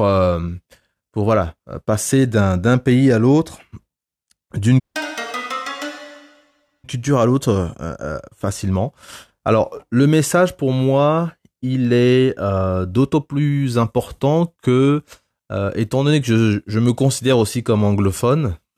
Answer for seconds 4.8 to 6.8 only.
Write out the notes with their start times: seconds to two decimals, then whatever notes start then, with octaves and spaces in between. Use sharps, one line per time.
4.96 D#4
5.02 D4
5.18 A#3
5.34 B3
5.50 C4
5.66 C#4
5.82 D4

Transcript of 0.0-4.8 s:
euh, pour voilà euh, passer d'un pays à l'autre, d'une